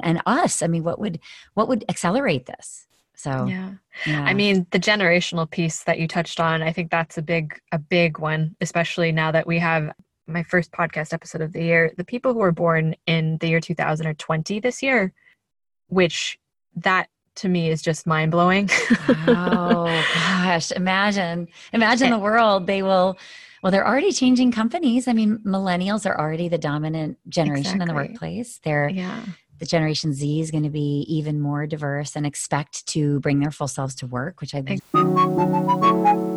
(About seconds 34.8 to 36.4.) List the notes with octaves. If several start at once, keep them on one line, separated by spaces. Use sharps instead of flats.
D#3 F#3 C#4 F#4 D#6
C#6
D#3 F#3 C#4 F#4 A5
A5
B5
F#3 A3 E4 A4 C#6
G#5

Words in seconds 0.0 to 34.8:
and us i mean what would what would accelerate this so yeah. yeah. I mean the generational piece that you touched on, I think that's a big a big one, especially now that we have my first podcast episode of the year, the people who were born in the year 2020 this year, which that to me is just mind blowing. oh gosh, imagine, imagine eh the world they will. Well, they're already changing companies. I mean, millennials are already the dominant generation exactly. in the workplace. They're yeah. the Generation Z is going to be even more diverse and expect to bring their full selves to work, which I exactly.